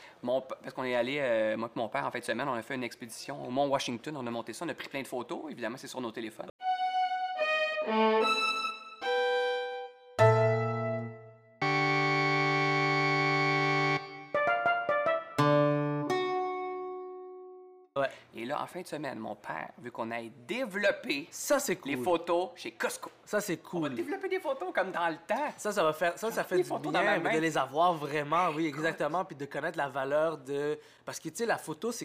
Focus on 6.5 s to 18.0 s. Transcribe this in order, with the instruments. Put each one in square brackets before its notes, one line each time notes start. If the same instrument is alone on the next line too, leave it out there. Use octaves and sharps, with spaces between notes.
[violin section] F#5
D#5
A3
E6
[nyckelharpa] B4 G5
[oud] A#2 [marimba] A4 A5 [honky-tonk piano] E5
[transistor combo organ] D3 G4 C#6
[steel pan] D5
F5
F5
D5
E5
[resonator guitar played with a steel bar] D3
F#4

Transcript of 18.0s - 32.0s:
Ouais. Et là, en fin de semaine, mon père veut qu'on aille développer Ça, c'est cool. les photos chez Costco. Ça, c'est On va cool. développer des photos comme dans le temps. Ça, ça va faire, ça, ça fait du photos bien, mais de les avoir vraiment, oui, exactement, puis de connaître la valeur de, parce que tu sais, la photo, c'est